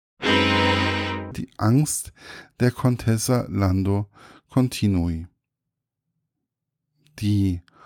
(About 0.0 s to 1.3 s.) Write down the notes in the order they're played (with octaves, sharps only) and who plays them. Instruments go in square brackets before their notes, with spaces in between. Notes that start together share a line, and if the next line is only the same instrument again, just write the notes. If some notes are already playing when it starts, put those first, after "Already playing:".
[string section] F#2 G#3 C4 D#4 A#4 B4